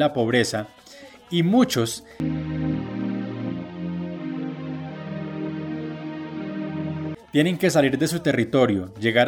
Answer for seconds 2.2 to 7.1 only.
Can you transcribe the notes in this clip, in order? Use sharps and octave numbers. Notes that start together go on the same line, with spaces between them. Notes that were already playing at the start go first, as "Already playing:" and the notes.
Already playing: D#2 D#3 C4 D#4
A#2 G3 C4 D#4
F2 F3 D#4
F2 D#3 C4
F2 D#3 G3 D#4
F2 D#3 A#3 D#4
F2 D#3 G3 D#4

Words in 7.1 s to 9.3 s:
tienen que salir de su territorio, llegar